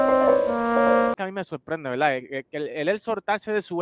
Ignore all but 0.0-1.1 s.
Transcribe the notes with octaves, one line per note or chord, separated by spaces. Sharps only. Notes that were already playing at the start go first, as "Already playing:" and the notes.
Already playing: C4 C#5 D#5
C5 D5
D5
B4 C#5
A#3
C#5
C5 D5